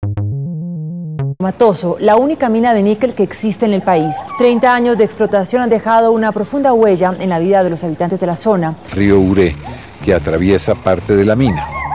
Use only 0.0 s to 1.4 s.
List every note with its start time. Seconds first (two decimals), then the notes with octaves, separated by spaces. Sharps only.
0.03 G#2
0.17 G#2
0.32 C#3
0.46 F3
0.54 D#3
0.62 F3
0.76 D#3
0.90 F3
1.04 D#3
1.19 C#3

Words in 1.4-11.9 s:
Matoso, la única mina de níquel que existe en el país. 30 años de explotación han dejado una profunda huella en la vida de los habitantes de la zona. Río Uré, que atraviesa parte de la mina.